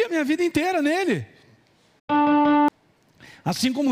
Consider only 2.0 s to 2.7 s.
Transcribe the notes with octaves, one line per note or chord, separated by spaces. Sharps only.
D4
D4
D4